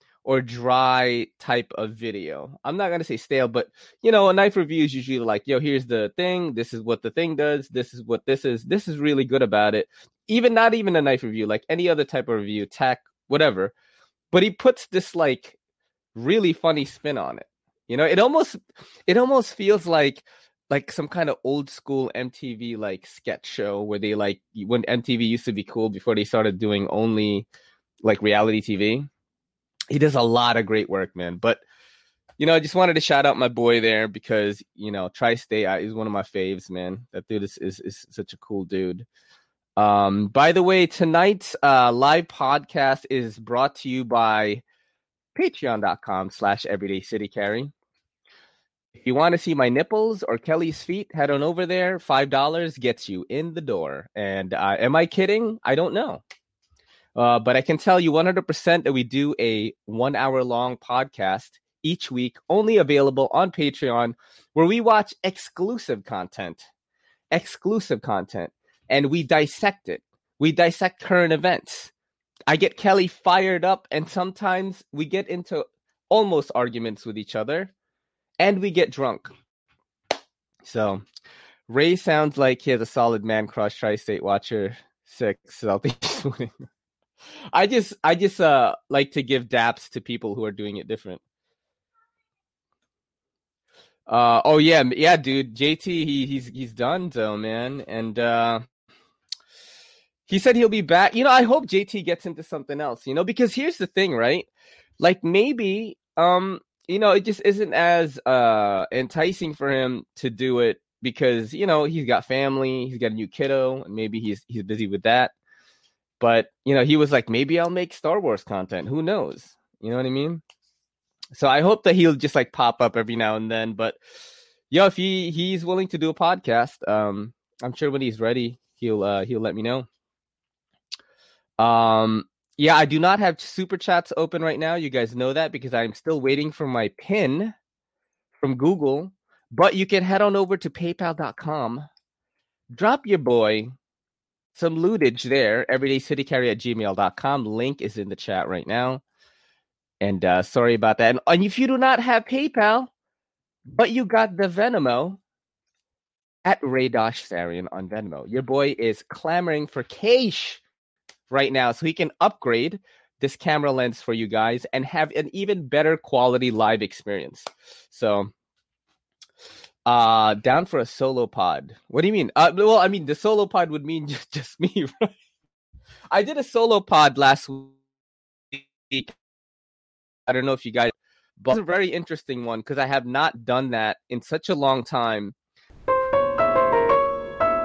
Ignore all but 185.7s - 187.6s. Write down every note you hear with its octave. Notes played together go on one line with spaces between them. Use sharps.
C5 C6
C#5 C#6
E5 E6
C5 C6
A#4 A#5
C#5 C#6
E5 E6